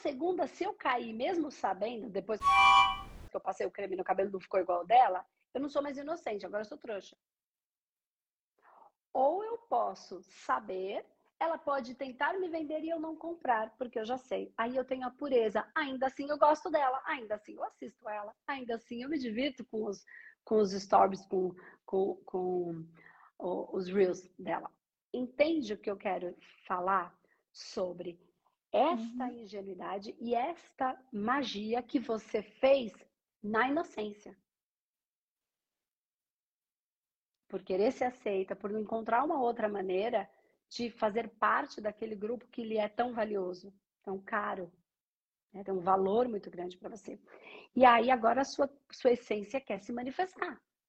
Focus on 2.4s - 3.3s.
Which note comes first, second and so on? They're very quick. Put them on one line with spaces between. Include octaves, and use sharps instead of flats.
C#6 G5 B5 D6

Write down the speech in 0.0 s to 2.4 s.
segunda, se eu cair, mesmo sabendo, depois